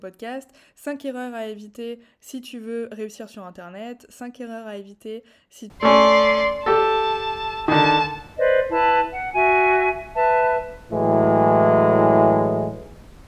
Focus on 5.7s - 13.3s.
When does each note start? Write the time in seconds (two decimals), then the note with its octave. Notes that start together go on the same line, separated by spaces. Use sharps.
5.82 A3 C#4 D5 C6
6.66 G4 A4 A5
7.68 D3 D#3 A5
8.37 B4 C5 D5 D#5
8.71 E4 B4 A5
9.11 F#5
9.34 F#4 E5 G#5
10.14 B4 E5 A5
10.91 A2 E3 F#3 G#3